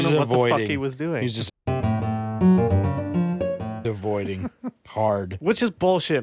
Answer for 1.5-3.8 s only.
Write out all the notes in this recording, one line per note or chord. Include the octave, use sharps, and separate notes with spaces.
C3
A2
A2
F#3
A#2
G2
C#3
D4
F3
C#5
A2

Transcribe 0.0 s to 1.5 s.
He's know what avoiding. the fuck he was doing. He's just